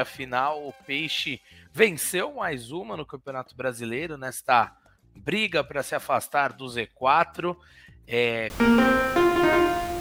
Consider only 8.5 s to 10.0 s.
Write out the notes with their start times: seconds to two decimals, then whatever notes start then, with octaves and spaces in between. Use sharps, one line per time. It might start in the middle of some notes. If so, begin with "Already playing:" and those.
8.60 A#3
8.78 C4
9.16 F4
9.36 F4
9.43 D#4
9.53 F4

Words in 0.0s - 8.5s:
afinal, o Peixe venceu mais uma no Campeonato Brasileiro, nesta briga para se afastar do Z4, é,